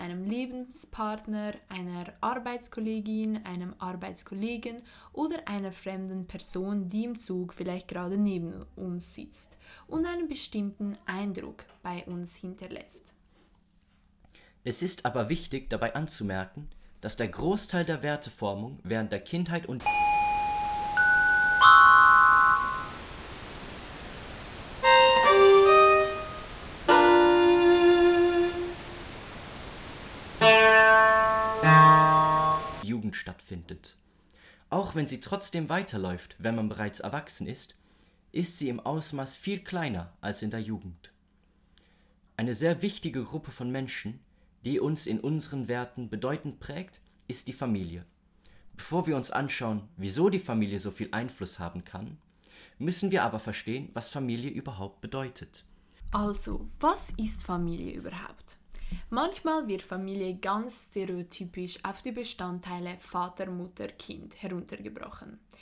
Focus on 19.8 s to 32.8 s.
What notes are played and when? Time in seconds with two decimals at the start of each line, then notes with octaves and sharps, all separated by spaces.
19.86 G#5
20.97 F#6
21.61 C6 C#6 D#6 E6 F#6
24.83 C5 A#5
25.25 G4 D5
25.67 D#5
26.89 D4 F4 A#4 B4
30.41 A3
31.63 D#3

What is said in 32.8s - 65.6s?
Jugend stattfindet. Auch wenn sie trotzdem weiterläuft, wenn man bereits erwachsen ist, ist sie im Ausmaß viel kleiner als in der Jugend. Eine sehr wichtige Gruppe von Menschen, die uns in unseren Werten bedeutend prägt, ist die Familie. Bevor wir uns anschauen, wieso die Familie so viel Einfluss haben kann, müssen wir aber verstehen, was Familie überhaupt bedeutet. Also, was ist Familie überhaupt? Manchmal wird Familie ganz stereotypisch auf die Bestandteile Vater, Mutter, Kind heruntergebrochen.